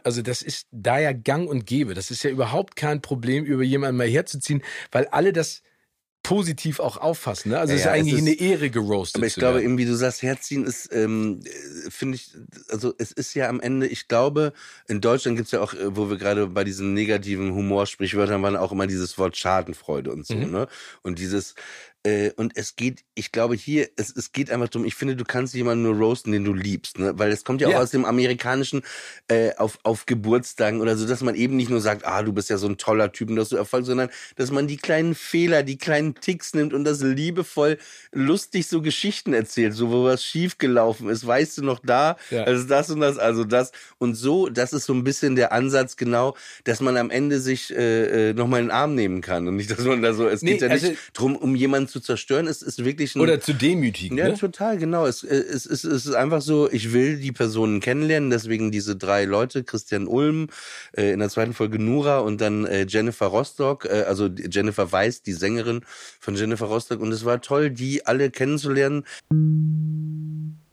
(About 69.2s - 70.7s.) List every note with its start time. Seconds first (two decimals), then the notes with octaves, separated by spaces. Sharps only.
69.31 D#3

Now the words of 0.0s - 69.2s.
Also das ist da ja gang und gäbe. Das ist ja überhaupt kein Problem, über jemanden mal herzuziehen, weil alle das positiv auch auffassen. Ne? Also es Ja, ist ja, eigentlich es ist- eine Ehre geroastet. Aber ich glaube, eben wie du sagst, Herziehen ist, ähm, äh, finde ich, also es ist ja am Ende, ich glaube, in Deutschland gibt's ja auch, äh, wo wir gerade bei diesen negativen Humorsprichwörtern waren, auch immer dieses Wort Schadenfreude und so, Mhm. ne? Und dieses, äh, und es geht, ich glaube hier, es, es geht einfach darum, ich finde, du kannst jemanden nur roasten, den du liebst, ne? Weil es kommt ja auch Ja. aus dem amerikanischen, äh, auf, auf Geburtstagen oder so, dass man eben nicht nur sagt, ah, du bist ja so ein toller Typ und dass du Erfolg, sondern dass man die kleinen Fehler, die kleinen Ticks nimmt und das liebevoll lustig so Geschichten erzählt, so wo was schief gelaufen ist, weißt du noch da, Ja. also das und das, also das und so, das ist so ein bisschen der Ansatz genau, dass man am Ende sich äh, äh, nochmal in den Arm nehmen kann und nicht, dass man da so, es Nee, geht ja nicht also- drum, um jemanden zu zerstören, es ist wirklich ein Oder zu demütigen. ja, ne? total, genau. Es, äh, es, es, es ist einfach so, ich will die Personen kennenlernen, deswegen diese drei Leute, Christian Ulm, äh, in der zweiten Folge Nura und dann äh, Jennifer Rostock, äh, also Jennifer Weiß, die Sängerin von Jennifer Rostock. Und es war toll, die alle kennenzulernen